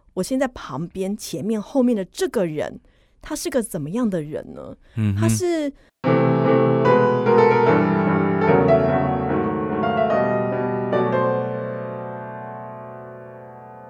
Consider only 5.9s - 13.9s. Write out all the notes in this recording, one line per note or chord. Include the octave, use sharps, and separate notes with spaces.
C3 E3 A3
C3 E3 A3
B2 G#3 B4
B2 G#3 A#4
A4
A#4
G2 E3 G3 A4
G2 E3 G3
A4
E2 C#3 F#3 A3 A#4
E5
E2 C#3 F#3 A3
G#2 D#3 F#3 A3
G#2 D#3 F#3 A3
F5
E5
B2 G3 D#5
B2 G3
B2 F#3 A3 D5
C5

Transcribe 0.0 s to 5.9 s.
我现在旁边、前面、后面的这个人，他是个怎么样的人呢？嗯，他是